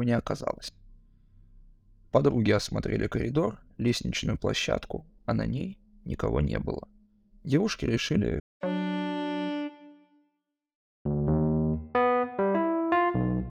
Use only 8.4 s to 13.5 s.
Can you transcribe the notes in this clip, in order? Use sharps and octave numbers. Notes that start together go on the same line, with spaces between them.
F#3 D4
D2
D#2
B3
G3
E4
F4
B1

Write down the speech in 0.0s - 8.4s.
не оказалось. Подруги осмотрели коридор, лестничную площадку, а на ней никого не было. Девушки решили,